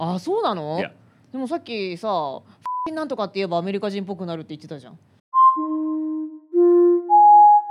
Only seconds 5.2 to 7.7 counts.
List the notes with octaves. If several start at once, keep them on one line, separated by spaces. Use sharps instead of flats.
C6
D#4
F4
G#5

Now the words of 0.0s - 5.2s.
あそうなの、Yeah. でもさっきさ「なんとかって言えばアメリカ人っぽくなるって言ってたじゃん